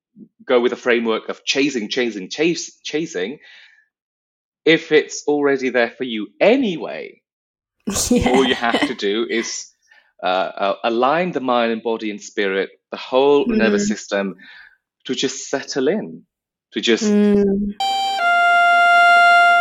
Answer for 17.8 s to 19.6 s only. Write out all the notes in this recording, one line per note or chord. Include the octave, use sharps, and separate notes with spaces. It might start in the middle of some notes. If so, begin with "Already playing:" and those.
Already playing: G5
F5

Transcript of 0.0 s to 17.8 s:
go with a framework of chasing, chasing, chase, chasing. If it's already there for you anyway, yeah. all you have to do is uh, uh, align the mind and body and spirit, the whole mm. nervous system, to just settle in, to just mm.